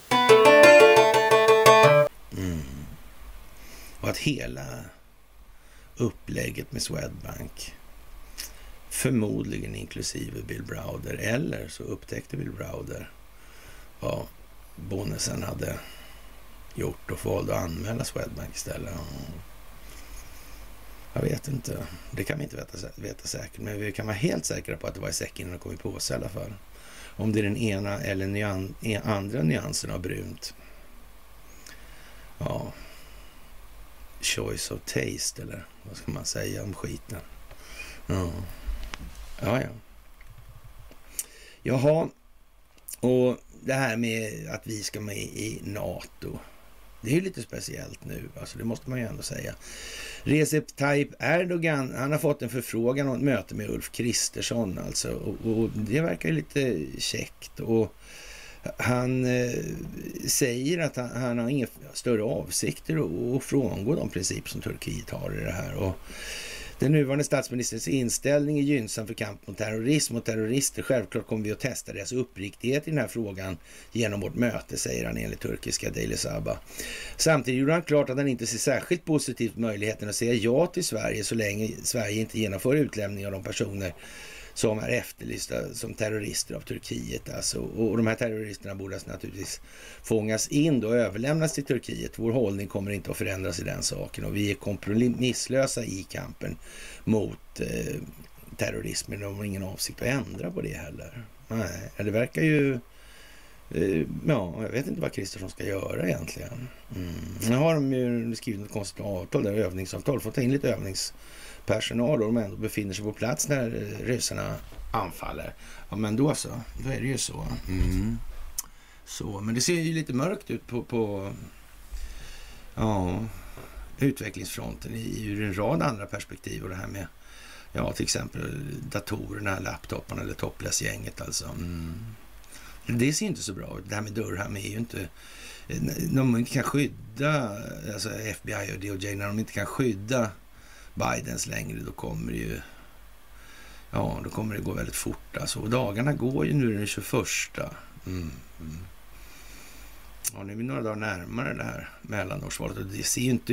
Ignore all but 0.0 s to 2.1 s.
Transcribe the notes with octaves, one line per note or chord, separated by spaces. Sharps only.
B3
A3
D4
F4
A3
A3
A3
A3
A3
A3
D3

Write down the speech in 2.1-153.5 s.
Mm. Och att hela upplägget med Swedbank, förmodligen inklusive Bill Browder, eller så upptäckte Bill Browder vad Bonnesen hade gjort och valde att anmäla Swedbank istället. Jag vet inte. Det kan vi inte veta, veta säkert, men vi kan vara helt säkra på att det var i säcken innan det kom i påse i alla fall. Om det är den ena eller nyan, e- andra nyansen av brunt. Ja, choice of taste eller vad ska man säga om skiten. Ja, ja. ja. Jaha, och det här med att vi ska med i NATO. Det är ju lite speciellt nu, alltså det måste man ju ändå säga. Recep Tayyip Erdogan, han har fått en förfrågan om ett möte med Ulf Kristersson alltså. Och, och det verkar ju lite käckt. Och han eh, säger att han, han, har inga större avsikter att frångå de principer som Turkiet har i det här. Och den nuvarande statsministerns inställning är gynnsam för kamp mot terrorism och terrorister. Självklart kommer vi att testa deras uppriktighet i den här frågan genom vårt möte, säger han enligt turkiska Daily Sabah. Samtidigt gjorde han klart att han inte ser särskilt positivt möjligheten att säga ja till Sverige så länge Sverige inte genomför utlämning av de personer som är efterlysta som terrorister av Turkiet. Alltså. Och de här terroristerna borde alltså naturligtvis fångas in och överlämnas till Turkiet. Vår hållning kommer inte att förändras i den saken och vi är kompromisslösa i kampen mot eh, terrorismen. De har ingen avsikt att ändra på det heller. Nej, det verkar ju... Eh, ja, jag vet inte vad Kristersson ska göra egentligen. Mm. Nu har de ju skrivit ett konstigt avtal, där, övningsavtal, fått ta in lite övnings personal och de ändå befinner sig på plats när ryssarna anfaller. Ja, men då så. Då är det ju så. Mm. Så, men det ser ju lite mörkt ut på, på ja, utvecklingsfronten i, ur en rad andra perspektiv. Och det här med ja, till exempel datorerna, laptoparna eller topless-gänget alltså. Mm. Det ser inte så bra ut. Det här med Durham är ju inte... De inte kan skydda, alltså FBI och DOJ, när de inte kan skydda Bidens längre, då kommer det ju... Ja, då kommer det gå väldigt fort alltså. Och dagarna går ju nu den 21. Mm, mm. Ja, nu är vi några dagar närmare det här mellanårsvalet och det ser ju inte